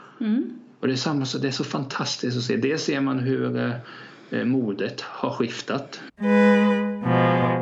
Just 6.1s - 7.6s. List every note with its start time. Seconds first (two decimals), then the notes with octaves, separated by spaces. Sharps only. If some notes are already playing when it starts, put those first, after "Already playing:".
6.22 G#3 B4
7.04 B2 F3 G#3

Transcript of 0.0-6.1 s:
Mm. Och det är, samma, så- det är så fantastiskt att se. Dels ser man hur eh, eh, modet har skiftat.